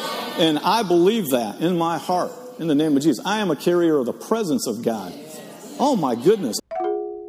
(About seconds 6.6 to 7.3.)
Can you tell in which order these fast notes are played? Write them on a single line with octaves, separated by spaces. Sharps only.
E5 F#5 F4 G#4